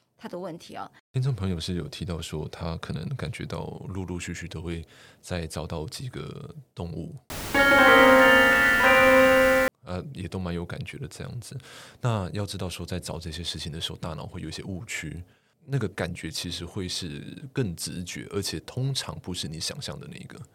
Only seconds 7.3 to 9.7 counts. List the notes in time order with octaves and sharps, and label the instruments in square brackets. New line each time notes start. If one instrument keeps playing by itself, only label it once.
[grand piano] C#4 C#5 [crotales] F6 A#6 C#7
[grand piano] C#4 C#5
C4 C5
[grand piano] A#3 A#4 [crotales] D#6 F#6 B6
[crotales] A6 C#7 F7
F#6 B6 E7
[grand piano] B4
[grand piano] C4 C5 [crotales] D#6 G#6 B6 D7 F7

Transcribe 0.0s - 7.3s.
他的问题啊，听众朋友是有提到说，他可能感觉到陆陆续续都会再找到几个动物，